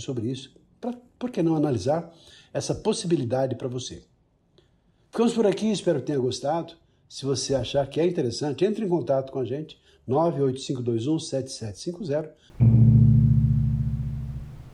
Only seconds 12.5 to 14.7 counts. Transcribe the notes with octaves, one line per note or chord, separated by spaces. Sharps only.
C2 A#2 D3 A3